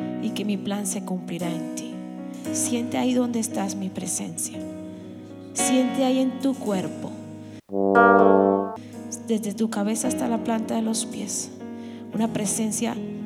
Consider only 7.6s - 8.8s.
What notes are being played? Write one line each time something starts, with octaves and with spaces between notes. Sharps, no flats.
G2
A#3
A3